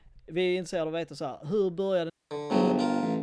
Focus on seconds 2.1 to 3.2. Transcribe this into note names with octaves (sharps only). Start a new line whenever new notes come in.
D3
G1 G#2 F#3 G#3
G1
F4 A#4
A1